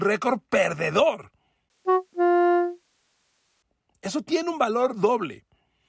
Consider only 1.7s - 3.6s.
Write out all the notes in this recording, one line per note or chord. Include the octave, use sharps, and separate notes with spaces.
F#4
F4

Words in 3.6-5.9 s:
Eso tiene un valor doble.